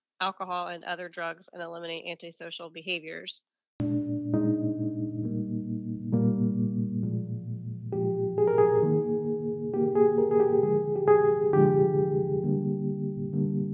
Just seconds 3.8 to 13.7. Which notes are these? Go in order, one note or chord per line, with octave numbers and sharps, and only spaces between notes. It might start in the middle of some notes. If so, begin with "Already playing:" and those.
Already playing: A#2 G#3 D4
A#2 G#3 D#4
A#2 G3 A#3
A#2 G3 A#3
A#2 F3 G#3
A#2 F3 G#3 G4
G#4
A#4
G#4
D#3 A#3
D#3 A#3 G4
G#4
A#4
G#4
G4
D3 F3 G#3 G#4
G4
G#4
D3 F3 G#3 G4
D3 G3 A#3
D3 G3 A#3